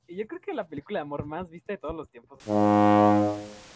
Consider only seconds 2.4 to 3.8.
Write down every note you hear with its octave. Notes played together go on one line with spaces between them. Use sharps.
G#2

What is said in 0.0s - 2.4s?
Y yo creo que la película de amor más vista de todos los tiempos.